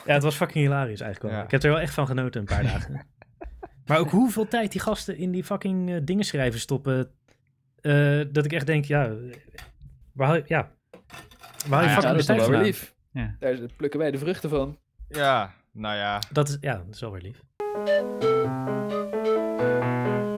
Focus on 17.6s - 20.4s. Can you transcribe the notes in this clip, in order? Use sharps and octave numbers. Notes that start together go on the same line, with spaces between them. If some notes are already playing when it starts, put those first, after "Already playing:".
Already playing: G#4
G#3
D5
B3
C3 A4
C3
G#3
G#4 D5
A3
A4
E4
B2 B4
B2
G#3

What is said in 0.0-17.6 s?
Ja, het was fucking hilarisch eigenlijk wel. Ja. Ik heb er wel echt van genoten een paar dagen. Maar ook hoeveel tijd die gasten in die fucking eh, dingen schrijven stoppen. eh, dat ik echt denk, ja, waar haal je, ja, waar haal je ja, Ja, fucking dat de tijd wel lief. Ja. Daar plukken wij de vruchten van. ja, nou ja. Dat is, ja, dat is wel weer lief.